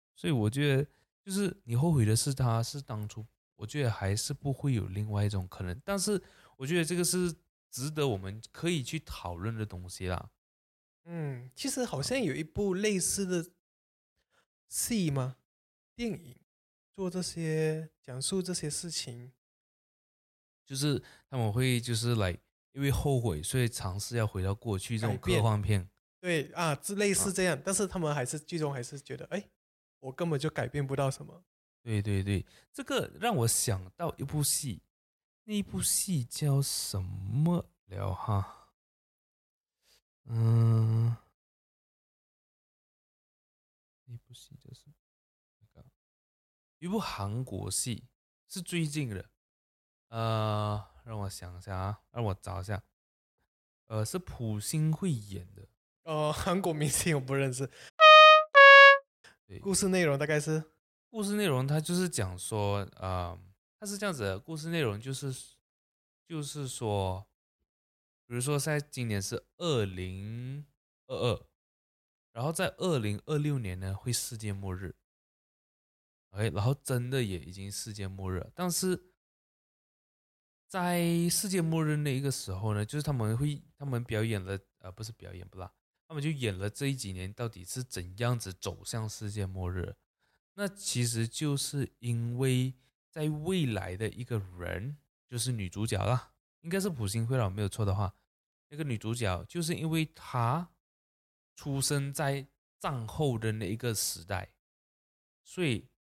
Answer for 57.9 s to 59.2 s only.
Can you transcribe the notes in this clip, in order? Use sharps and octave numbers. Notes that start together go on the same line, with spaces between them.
D#5
C#5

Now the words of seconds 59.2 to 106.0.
对，故事内容大概是故事内容它就是讲说，呃，它是这样子的，故事内容就是就是说，比如说在今年是二零二二，然后在二零二六年呢会世界末日，哎，然后真的也已经世界末日了，但是在世界末日那一个时候呢，就是他们会他们表演了，呃，不是表演不啦，他们就演了这一几年到底是怎样子走向世界末日。那其实就是因为在未来的一个人，就是女主角啦，应该是普星会了，没有错的话，那个女主角就是因为她出生在战后的那一个时代，所以